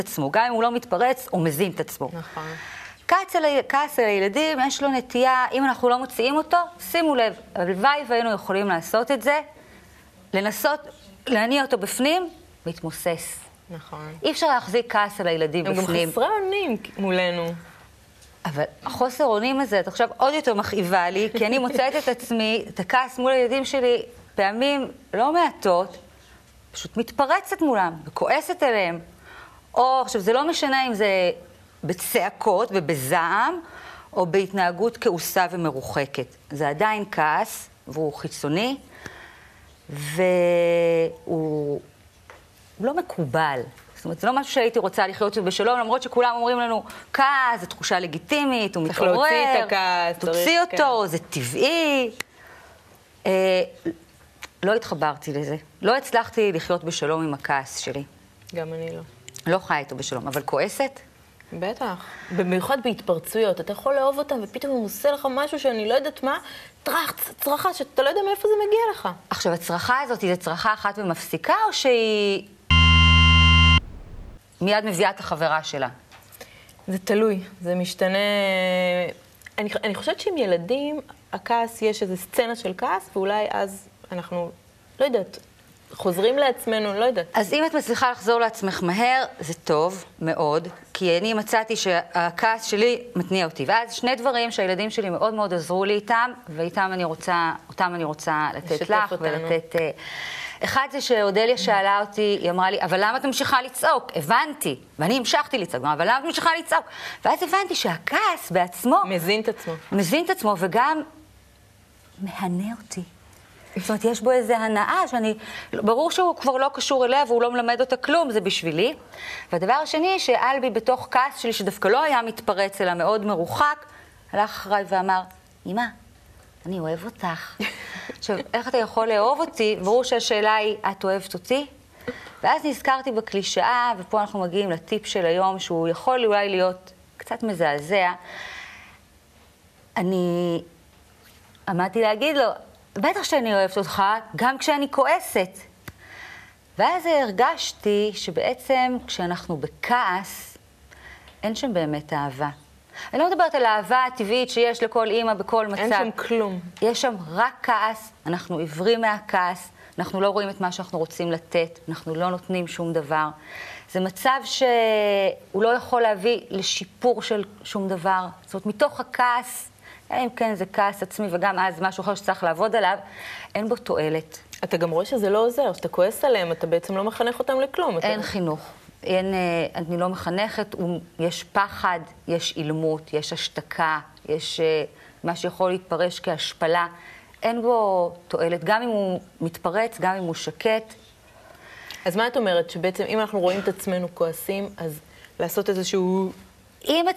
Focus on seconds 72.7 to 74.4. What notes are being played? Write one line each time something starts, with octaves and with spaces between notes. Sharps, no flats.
E2 C6 F6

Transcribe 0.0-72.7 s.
עצמו, גם אם הוא לא מתפרץ, הוא מזין את עצמו. נכון. כעס על, כעס על הילדים, יש לו נטייה, אם אנחנו לא מוציאים אותו, שימו לב, הלוואי והיינו יכולים לעשות את זה, לנסות להניע אותו בפנים, מתמוסס. נכון. אי אפשר להחזיק כעס על הילדים הם בפנים. הם גם חסרי אונים מולנו. אבל החוסר אונים הזה, את עכשיו עוד יותר מכאיבה לי, כי אני מוצאת את עצמי, את הכעס מול הילדים שלי, פעמים לא מעטות, פשוט מתפרצת מולם וכועסת עליהם. או, עכשיו, זה לא משנה אם זה בצעקות ובזעם, או בהתנהגות כעוסה ומרוחקת. זה עדיין כעס, והוא חיצוני, והוא לא מקובל. זאת אומרת, זה לא משהו שהייתי רוצה לחיות בשלום, למרות שכולם אומרים לנו, כעס, זו תחושה לגיטימית, הוא מתעורר. צריך להוציא את הכעס. תוציא אותו, כן. זה טבעי. אה, לא התחברתי לזה. לא הצלחתי לחיות בשלום עם הכעס שלי. גם אני לא. לא חיה איתו בשלום, אבל כועסת? בטח. במיוחד בהתפרצויות. אתה יכול לאהוב אותם, ופתאום הוא עושה לך משהו שאני לא יודעת מה, טראח, צרחה, שאתה לא יודע מאיפה זה מגיע לך. עכשיו, הצרחה הזאת, היא צרחה אחת ומפסיקה, או שהיא